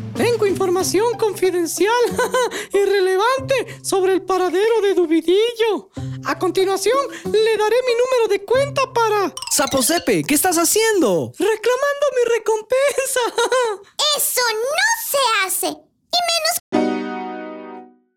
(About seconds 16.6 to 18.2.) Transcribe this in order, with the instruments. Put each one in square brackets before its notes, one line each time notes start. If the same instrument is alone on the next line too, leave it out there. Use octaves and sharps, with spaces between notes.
[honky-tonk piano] G3 B3 D#4 F#4 F#5